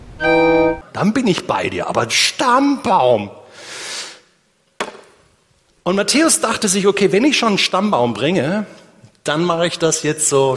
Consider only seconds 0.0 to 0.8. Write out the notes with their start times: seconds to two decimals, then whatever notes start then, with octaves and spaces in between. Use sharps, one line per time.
0.20 E3 D#4 G5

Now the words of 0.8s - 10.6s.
dann bin ich bei dir. Aber Stammbaum. Und Matthäus dachte sich, okay, wenn ich schon einen Stammbaum bringe, dann mache ich das jetzt so